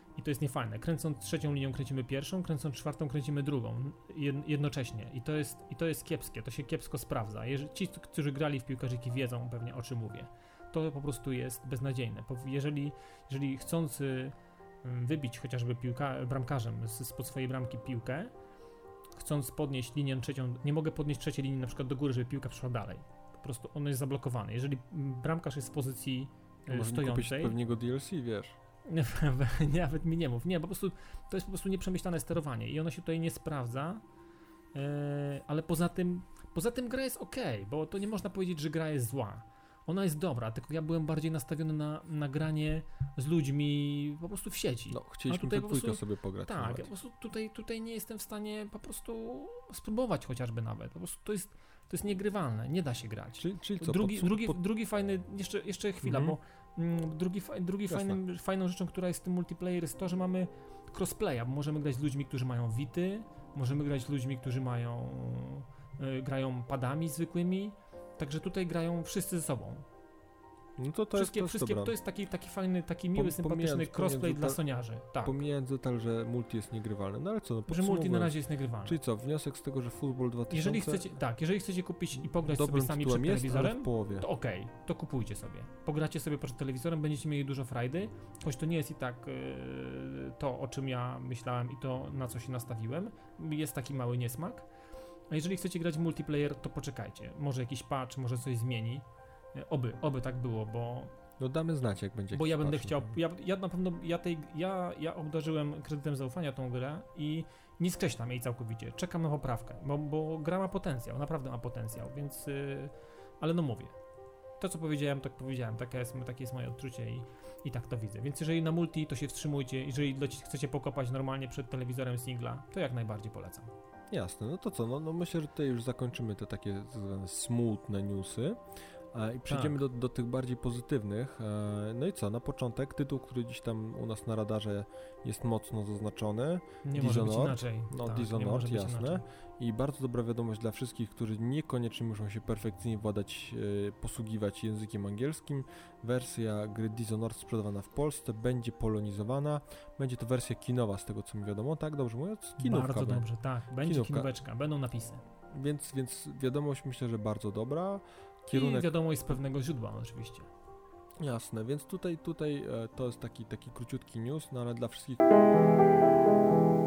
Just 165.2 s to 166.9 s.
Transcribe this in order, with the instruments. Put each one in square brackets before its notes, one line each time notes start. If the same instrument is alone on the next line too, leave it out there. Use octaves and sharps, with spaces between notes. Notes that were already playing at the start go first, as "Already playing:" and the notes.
Already playing: [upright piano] E4 G4
G#3
E3
G4
E4
G#3
E3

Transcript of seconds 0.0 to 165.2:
i to jest niefajne. Kręcąc trzecią linią kręcimy pierwszą, kręcąc czwartą kręcimy drugą jed- jednocześnie. I to, jest, I to jest kiepskie, to się kiepsko sprawdza. Jeżeli, ci, którzy grali w piłkarzyki wiedzą pewnie o czym mówię. To po prostu jest beznadziejne. Jeżeli, jeżeli chcący mm, wybić chociażby piłka, bramkarzem z, spod swojej bramki piłkę, chcąc podnieść linię trzecią, nie mogę podnieść trzeciej linii na przykład do góry, żeby piłka przeszła dalej. Po prostu on jest zablokowany. Jeżeli bramkarz jest w pozycji e, Można stojącej, pewniego DLC, wiesz. nie, nie, nawet mi nie mów. Nie, po prostu to jest po prostu nieprzemyślane sterowanie i ono się tutaj nie sprawdza. e, ale poza tym, poza tym gra jest ok, bo to nie można powiedzieć, że gra jest zła. Ona jest dobra, tylko ja byłem bardziej nastawiony na, na granie z ludźmi po prostu w sieci. No, chcieliśmy po dwójkę sobie pograć. tak, ja po prostu tutaj, tutaj nie jestem w stanie po prostu spróbować chociażby nawet. Po prostu to jest, to jest niegrywalne, nie da się grać. Czyli, czyli co, drugi, podsum- drugi, pod- drugi fajny, jeszcze, jeszcze chwila, Mhm. bo mm, drugi, drugi fajnym, fajną rzeczą, która jest w tym multiplayer jest to, że mamy crossplaya, bo możemy grać z ludźmi, którzy mają wity, możemy grać z ludźmi, którzy mają y, grają padami zwykłymi, także tutaj grają wszyscy ze sobą. No to to wszystkie, jest, wszystkie, dobra. to jest taki, taki fajny, taki miły, Pom- sympatyczny crossplay dla soniarzy. Tak, Pomijając detal, że multi jest niegrywalny. No ale co, no że multi na razie jest nagrywalny. Czyli co, wniosek z tego, że Football 2000 Jeżeli chcecie, tak, jeżeli chcecie kupić i pograć sobie sami przed jest, telewizorem, to okej, to kupujcie sobie. Pogracie sobie przed telewizorem, będziecie mieli dużo frajdy, choć to nie jest i tak yy, to, o czym ja myślałem i to, na co się nastawiłem. Jest taki mały niesmak. A jeżeli chcecie grać w multiplayer, to poczekajcie. Może jakiś patch, może coś zmieni. E, Oby, oby tak było, bo, No damy znać, jak będzie bo ja będę patch, chciał. no. Ja, ja na pewno ja, tej, ja, ja obdarzyłem kredytem zaufania tą grę i nie skreślam jej całkowicie. Czekam na poprawkę, bo, bo gra ma potencjał, naprawdę ma potencjał, więc. Yy, ale no mówię. To, co powiedziałem, tak powiedziałem. Takie jest, takie jest moje odczucie i, i tak to widzę. Więc jeżeli na multi, to się wstrzymujcie. Jeżeli chcecie pokopać normalnie przed telewizorem singla, to jak najbardziej polecam. Jasne, no to co, no, no myślę, że tutaj już zakończymy te takie tak smutne newsy i przejdziemy Tak. do, do tych bardziej pozytywnych. E, no i co, na początek tytuł, który gdzieś tam u nas na radarze jest mocno zaznaczony, Nie może być Dishonored? inaczej. no Tak, Dishonored, jasne. inaczej. I bardzo dobra wiadomość dla wszystkich, którzy niekoniecznie muszą się perfekcyjnie władać, e, posługiwać językiem angielskim. Wersja gry Dishonored sprzedawana w Polsce będzie polonizowana. Będzie to wersja kinowa, z tego co mi wiadomo, tak? Dobrze mówiąc? Kinówka. Bardzo dobrze, tak. Będzie Kinówka. kinóweczka, będą napisy. Więc, więc wiadomość myślę, że bardzo dobra. I Kierunek wiadomość z pewnego źródła oczywiście. jasne, więc tutaj, tutaj e, to jest taki, taki króciutki news, no ale dla wszystkich,